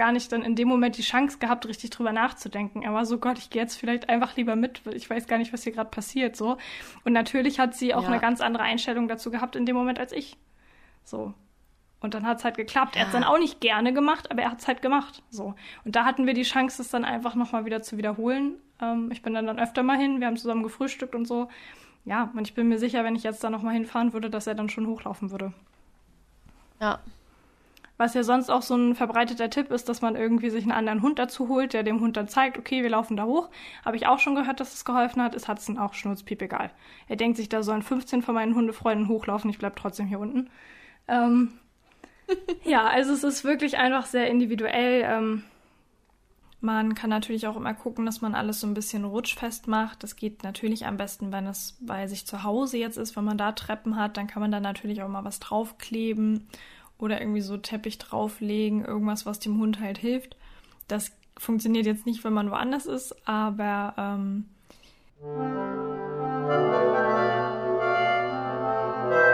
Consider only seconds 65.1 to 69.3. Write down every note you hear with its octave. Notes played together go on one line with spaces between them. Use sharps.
D3
C4
G3
D3
G3
D3
C4
D3
B2 D5 F5
A3
B4 D5
B2
E5 G5
A3
E5
B2 D5 F5
B2
A3
B2
B2 D5 F5
B2
B2
C4
A3
C4
B2
B2
E3 C5 E5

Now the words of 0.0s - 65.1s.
gar nicht dann in dem Moment die Chance gehabt, richtig drüber nachzudenken. Er war so, Gott, ich gehe jetzt vielleicht einfach lieber mit, weil ich weiß gar nicht, was hier gerade passiert, so. Und natürlich hat sie auch ja. eine ganz andere Einstellung dazu gehabt in dem Moment als ich. So. Und dann hat es halt geklappt. Ja. Er hat es dann auch nicht gerne gemacht, aber er hat es halt gemacht. So. Und da hatten wir die Chance, es dann einfach nochmal wieder zu wiederholen. Ähm, ich bin dann, dann öfter mal hin, wir haben zusammen gefrühstückt und so. Ja, und ich bin mir sicher, wenn ich jetzt da nochmal hinfahren würde, dass er dann schon hochlaufen würde. Ja. Was ja sonst auch so ein verbreiteter Tipp ist, dass man irgendwie sich einen anderen Hund dazu holt, der dem Hund dann zeigt, okay, wir laufen da hoch. Habe ich auch schon gehört, dass es geholfen hat. Es hat es dann auch schnurzpiep egal. Er denkt sich, da sollen 15 von meinen Hundefreunden hochlaufen, ich bleib trotzdem hier unten. Ähm, ja, also es ist wirklich einfach sehr individuell. Ähm, man kann natürlich auch immer gucken, dass man alles so ein bisschen rutschfest macht. Das geht natürlich am besten, wenn es bei sich zu Hause jetzt ist. Wenn man da Treppen hat, dann kann man da natürlich auch mal was draufkleben oder irgendwie so Teppich drauflegen, irgendwas, was dem Hund halt hilft. Das funktioniert jetzt nicht, wenn man woanders ist, aber ähm,